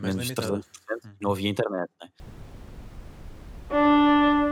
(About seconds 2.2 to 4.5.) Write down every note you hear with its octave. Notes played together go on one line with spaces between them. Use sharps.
D4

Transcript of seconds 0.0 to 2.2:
mais menos limitada. 300%, não havia internet. Né?